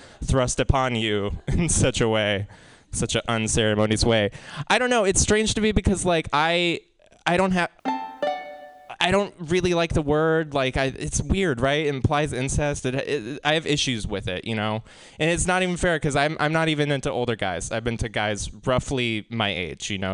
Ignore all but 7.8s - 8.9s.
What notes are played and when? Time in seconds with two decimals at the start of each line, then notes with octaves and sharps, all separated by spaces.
7.85 C4 A5
8.22 D5 F#5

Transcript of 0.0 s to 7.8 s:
thrust upon you in such a way, such an unceremonious way. I don't know, it's strange to me because, like, I. I don't have.